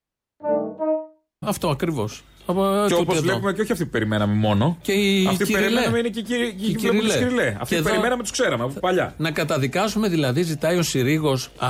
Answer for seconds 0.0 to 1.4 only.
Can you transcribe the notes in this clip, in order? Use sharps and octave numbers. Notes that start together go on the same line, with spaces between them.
G2 D#3 A3 D4
D#4